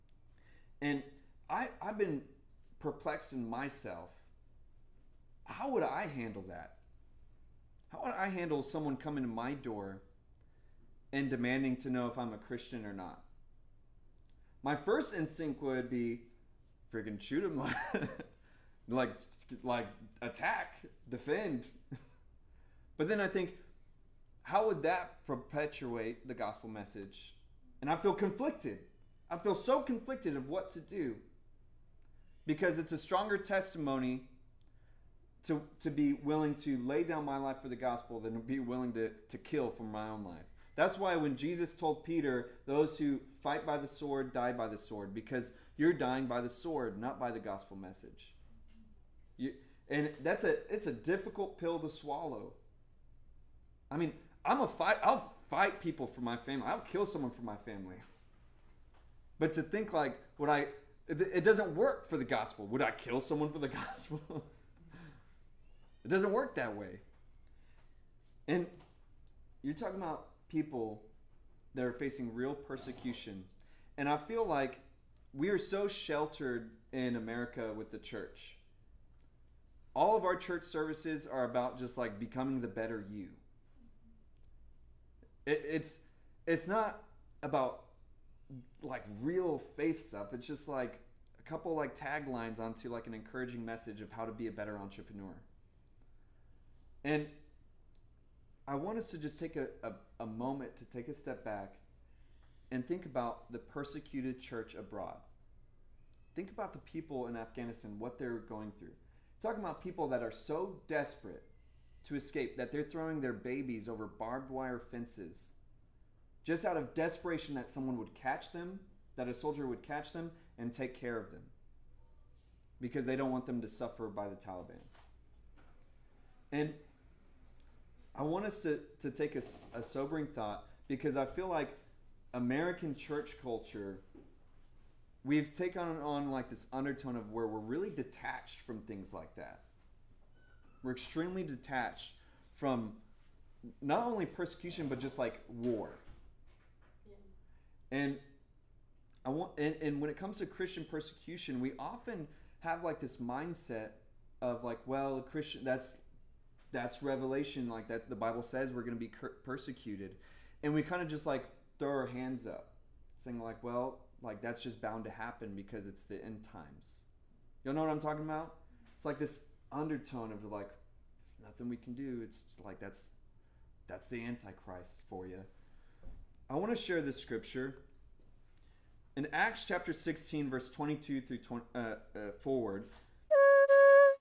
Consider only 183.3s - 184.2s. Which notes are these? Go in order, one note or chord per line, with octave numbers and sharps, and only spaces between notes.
D#5
C#5
C#5